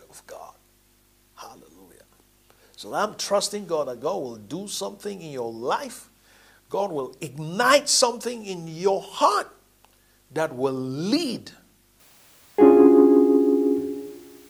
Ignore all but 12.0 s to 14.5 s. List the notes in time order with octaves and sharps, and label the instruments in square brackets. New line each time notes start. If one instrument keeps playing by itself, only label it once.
[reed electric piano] C#4 D4 F4 F#4 G#4